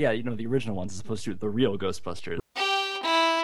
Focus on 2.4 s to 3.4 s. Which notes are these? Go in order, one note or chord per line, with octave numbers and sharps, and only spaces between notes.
G4 G5
E4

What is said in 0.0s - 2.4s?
Yeah, you know the original ones as opposed to the real Ghostbusters.